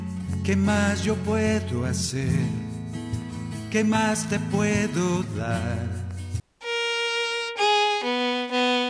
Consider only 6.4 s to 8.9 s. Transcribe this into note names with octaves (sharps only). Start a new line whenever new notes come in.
A#4
G#4
B3
B3